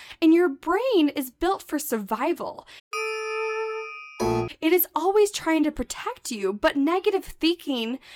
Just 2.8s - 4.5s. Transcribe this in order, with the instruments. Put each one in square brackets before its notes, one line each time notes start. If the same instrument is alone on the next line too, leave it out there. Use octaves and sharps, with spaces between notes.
[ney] A4 [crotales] D#6 D7 D#7
[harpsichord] A#1 A3 G#5 [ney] A5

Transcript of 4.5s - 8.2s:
It is always trying to protect you, but negative thinking